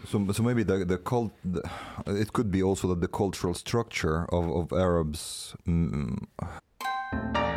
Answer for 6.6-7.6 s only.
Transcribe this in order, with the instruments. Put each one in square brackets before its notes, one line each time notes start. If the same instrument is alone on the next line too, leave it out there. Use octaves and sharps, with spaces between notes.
[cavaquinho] G5 C6
[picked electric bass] A#1 A3 C4 [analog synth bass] D#2
[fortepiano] A1 D5 A#5